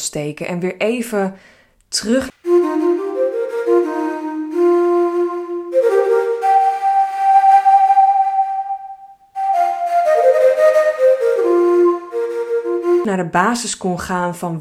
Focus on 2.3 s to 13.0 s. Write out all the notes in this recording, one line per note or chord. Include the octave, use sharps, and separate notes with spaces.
F4
D#4
F4
G4
C5
A#4
A#4
F4
D#4
F4
C5
A#4
G4
G4
A#4
G5
G5
G5
F5
F5
D#5
A#4
C5
D#5
C5
D#5
D#5
C5
A#4
G4
F4
A#4
A#4
A#4
F4
F4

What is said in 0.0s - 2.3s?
steken. En weer even terug